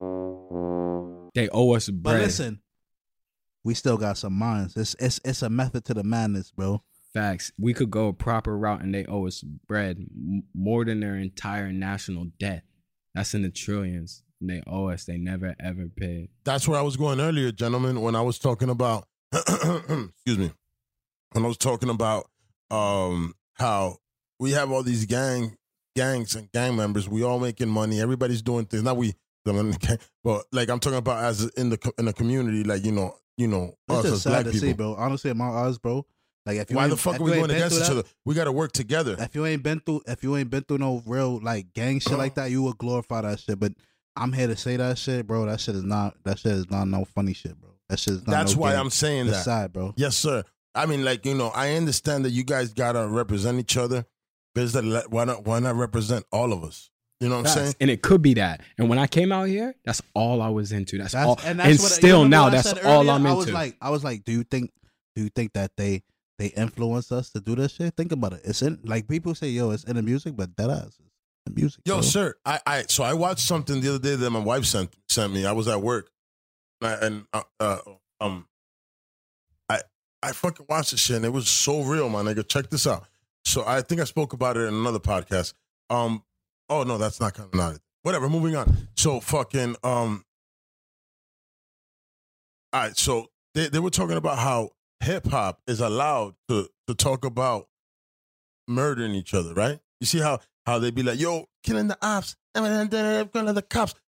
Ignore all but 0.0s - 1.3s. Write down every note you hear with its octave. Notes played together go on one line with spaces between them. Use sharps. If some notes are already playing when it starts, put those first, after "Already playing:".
Already playing: F#2
F2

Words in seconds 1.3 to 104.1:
they owe us bread. But listen, we still got some minds. It's it's it's a method to the madness, bro. Facts. We could go a proper route and they owe us bread m- more than their entire national debt. That's in the trillions. And they owe us. They never ever paid. That's where I was going earlier, gentlemen, when I was talking about. excuse me, when I was talking about um how we have all these gang gangs and gang members. We all making money. Everybody's doing things. Not we, but like I'm talking about as in the in the community, like you know, you know, It's us just as sad black to people. see, bro. Honestly, in my eyes, bro. Like if you Why the fuck are we going been against through each that- other? We got to work together. If you ain't been through, if you ain't been through no real like gang shit like that, you would glorify that shit. But I'm here to say that shit, bro. That shit is not. That shit is not no funny shit, bro. That shit is not. That's no why game. I'm saying It's that. sad, bro. Yes, sir. I mean, like you know, I understand that you guys gotta represent each other. But is that why not? Why not represent all of us? You know what I'm saying? And it could be that. And when I came out here, that's all I was into. That's, That's, all. and And, what, still now, that's said all? I'm into. I was like, I was like, do you think, do you think that they they influence us to do this shit? Think about it. It's in like people say, yo, it's in the music, but that ass is in the music. Yo, bro. sir, I, I so I watched something the other day that my wife sent sent me. I was at work, and, I, and uh, uh, um, I I fucking watched this shit, and it was so real, my nigga. Check this out. So I think I spoke about it in another podcast. Um, oh no, that's not kind of not it. Whatever. Moving on. So fucking um. All right, so they they were talking about how hip hop is allowed to to talk about murdering each other, right? You see how how they be like, yo, killing the ops, killing the cops.